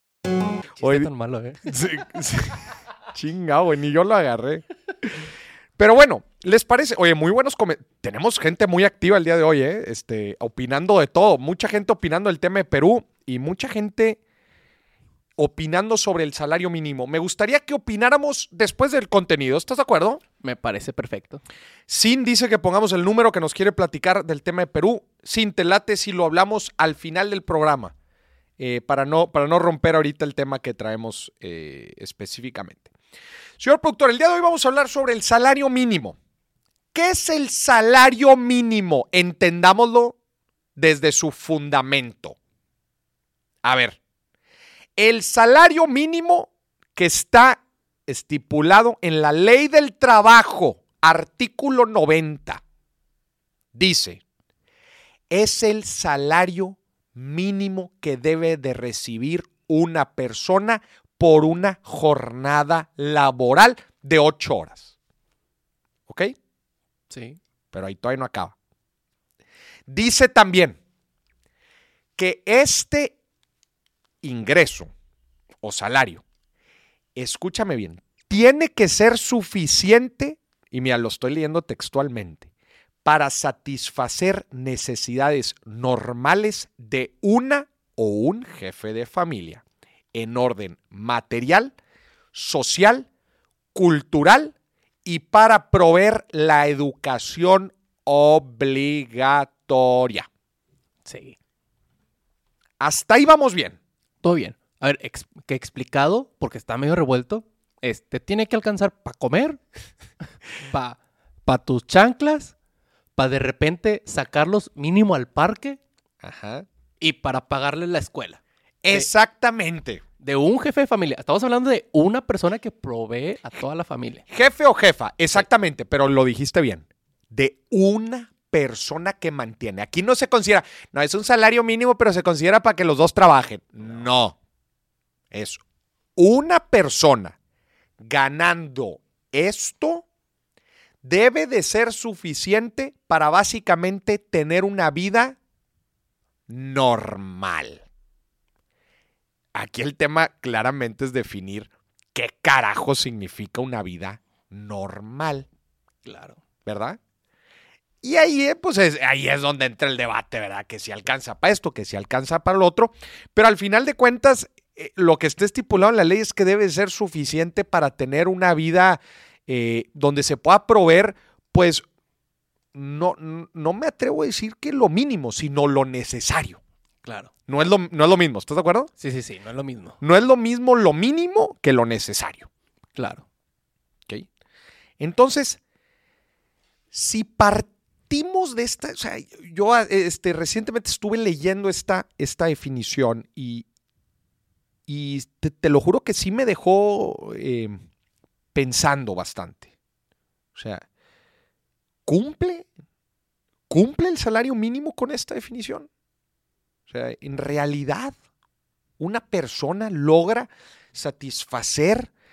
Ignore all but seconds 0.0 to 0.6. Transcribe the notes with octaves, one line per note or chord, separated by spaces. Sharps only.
F#3
G#3